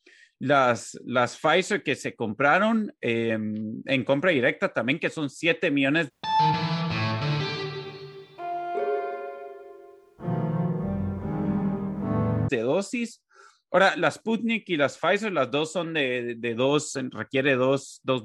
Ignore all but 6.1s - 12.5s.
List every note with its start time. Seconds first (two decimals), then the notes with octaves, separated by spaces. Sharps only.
6.24 A5
6.39 D#3
6.54 E3
6.91 A2
7.21 D3
7.40 G4
8.38 F4
8.75 G4 G#4 C#5
10.19 B2 D#3 F3 A3
10.80 G1 F#2 G3
11.19 F1 D#2 C3 D#3 G3 G#3
11.98 E2 A2 D3 D#3 A3 B3